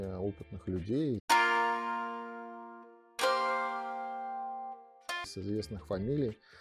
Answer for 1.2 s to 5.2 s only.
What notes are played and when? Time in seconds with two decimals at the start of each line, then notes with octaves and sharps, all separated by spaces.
1.30 A#3 F4 A#4
3.19 A#3 G4 C5 F5
5.09 F4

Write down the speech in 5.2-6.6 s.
с известных фамилий.